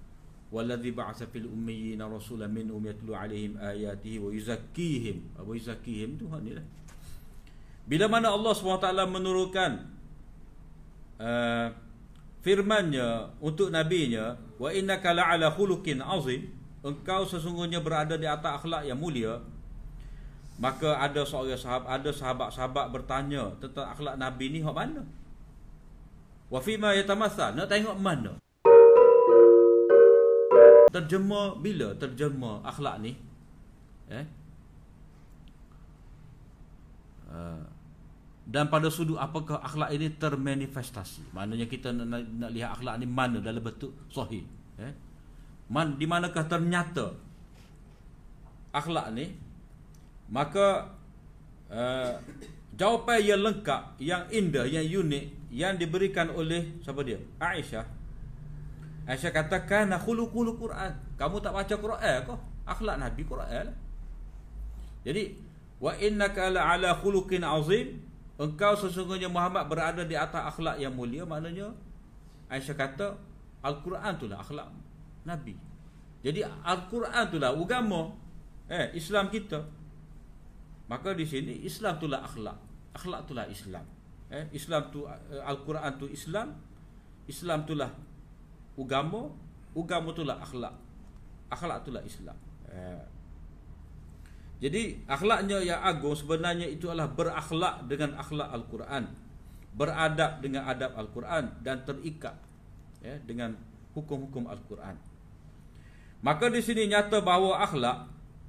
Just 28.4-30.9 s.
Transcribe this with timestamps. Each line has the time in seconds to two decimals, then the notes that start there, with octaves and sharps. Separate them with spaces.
28.65 G4 A#4 C#5 A#5
28.96 B4 B5
29.27 F4 A#4 C#5
29.90 G4 A#4 C#5
30.51 G4 A#4 B4 D5 B5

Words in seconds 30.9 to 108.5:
Terjemah bila terjemah akhlak ni? Eh? Uh, dan pada sudut apakah akhlak ini termanifestasi? Maknanya kita nak, nak, nak lihat akhlak ini mana dalam bentuk sahih. Eh? Man, di manakah ternyata akhlak ni? Maka uh, jawapan yang lengkap yang indah yang unik yang diberikan oleh siapa dia? Aisyah Aisyah katakan khuluqul Quran. Kamu tak baca Quran ke? Akhlak nabi Quran lah. jadi wa innaka la ala khuluqin azim. Engkau sesungguhnya Muhammad berada di atas akhlak yang mulia. Maknanya Aisyah kata Al-Quran itulah akhlak Nabi. Jadi Al-Quran itulah agama Eh Islam kita. Maka di sini Islam itulah akhlak. Akhlak itulah Islam. Eh, Islam tu eh, Al-Quran tu Islam. Islam itulah agama Agama itulah akhlak Akhlak itulah Islam eh. Jadi akhlaknya yang agung sebenarnya itu adalah berakhlak dengan akhlak Al-Quran. Beradab dengan adab Al-Quran dan terikat ya, dengan hukum-hukum Al-Quran. Maka di sini nyata bahawa akhlak